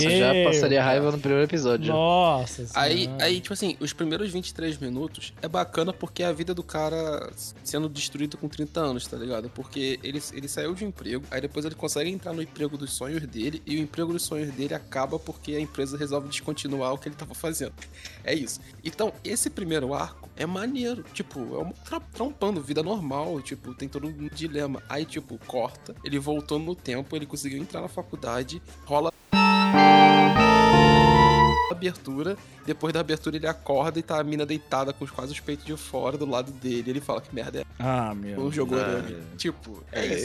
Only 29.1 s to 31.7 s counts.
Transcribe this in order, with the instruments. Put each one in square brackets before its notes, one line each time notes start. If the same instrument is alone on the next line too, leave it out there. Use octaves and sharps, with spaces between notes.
[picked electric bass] G3 [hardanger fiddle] A4 A#5 [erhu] E6
[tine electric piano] D3 G4 C7 [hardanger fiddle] A#3 A4 [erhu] G5
[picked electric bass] A1 A3 [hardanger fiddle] A4 A#4 [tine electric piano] D#5 E6
[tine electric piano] D2 F4 [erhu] A#5
[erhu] B5